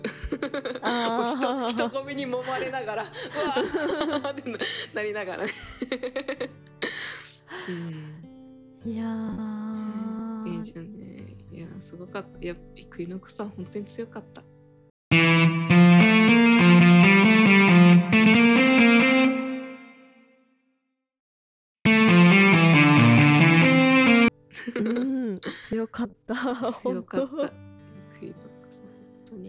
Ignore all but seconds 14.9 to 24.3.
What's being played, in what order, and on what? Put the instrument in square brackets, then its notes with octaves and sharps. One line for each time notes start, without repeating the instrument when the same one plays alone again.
[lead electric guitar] E3
F3
A3
A#3
F3
F3
G3
A3
G3
F3
A3
A3
A#3
C4
A#3
C4
A3
F3
G3
E3
D3
A#2
D3
E3
C4
A#3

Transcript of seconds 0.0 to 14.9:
人人混みに揉まれながらうわーってななりながらね、うん、いやー。いいじゃんねいやすごかった。いやイクイノックスさん本当に強かった。